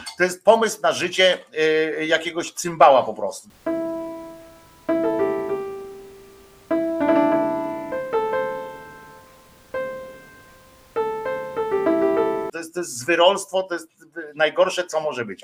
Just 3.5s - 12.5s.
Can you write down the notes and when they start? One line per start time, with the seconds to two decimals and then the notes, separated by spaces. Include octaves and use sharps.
3.66 E4
4.89 E4
5.04 A4
5.19 G4
5.49 G4
6.71 E4
7.00 D4
7.08 E4
7.15 D4
7.32 E4
7.92 C5
8.13 A4
8.33 C5
9.74 C5
10.96 A4
11.25 C5
11.57 A4
11.71 G4
11.86 E4
12.01 G4
12.17 A4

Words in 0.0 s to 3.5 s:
to jest pomysł na życie jakiegoś cymbała po prostu.